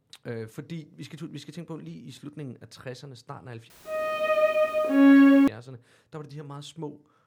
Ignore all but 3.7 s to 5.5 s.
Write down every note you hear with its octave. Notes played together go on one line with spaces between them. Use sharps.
D#5
C#4 C#5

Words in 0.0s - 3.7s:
Øh, fordi vi skal, vi skal tænke på, lige i slutningen af 60'erne, starten af